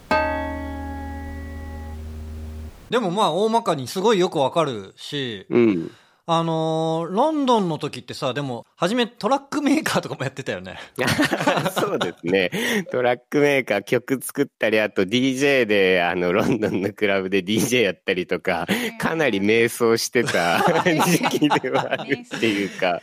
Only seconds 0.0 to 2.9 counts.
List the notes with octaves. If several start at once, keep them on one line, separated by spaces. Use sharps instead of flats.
D#2 C#4 D#4 A5